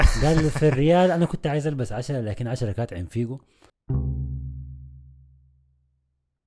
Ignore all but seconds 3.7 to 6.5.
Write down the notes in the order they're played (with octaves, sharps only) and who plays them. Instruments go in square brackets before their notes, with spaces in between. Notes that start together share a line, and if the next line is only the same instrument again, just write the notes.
[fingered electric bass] C#2 C3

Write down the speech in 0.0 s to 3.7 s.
قال في الريال أنا كنت عايز ألبس 10 لكن 10 كانت عين فيجو.